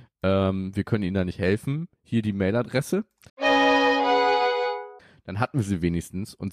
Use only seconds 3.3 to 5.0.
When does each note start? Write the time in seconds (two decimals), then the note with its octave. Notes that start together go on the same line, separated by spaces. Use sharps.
3.42 C#4 B4 D#5 G#5
4.02 G#4 B4 F#5